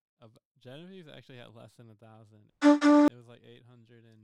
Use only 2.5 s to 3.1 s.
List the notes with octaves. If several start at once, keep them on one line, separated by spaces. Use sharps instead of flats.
D4
D4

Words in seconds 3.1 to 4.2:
It was like eight hundred and.